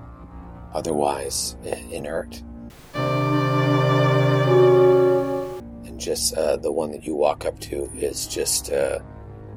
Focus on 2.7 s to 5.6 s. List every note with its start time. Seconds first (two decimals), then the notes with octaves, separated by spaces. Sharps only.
2.95 C3 D#3 D4 D5
4.46 C#4 F#4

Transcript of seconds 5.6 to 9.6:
And just uh, the one that you walk up to is just uh,